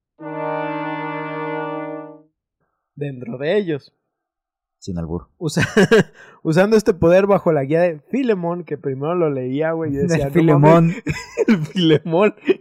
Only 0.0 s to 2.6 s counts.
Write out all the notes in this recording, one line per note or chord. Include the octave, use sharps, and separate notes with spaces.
D#3 D4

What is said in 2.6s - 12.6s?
Dentro de ellos. Sin albur. Usa- usando este poder bajo la guía de Filemón, que primero lo leía, güey. Yo decía, El "No mames, Filemón. el Filemón.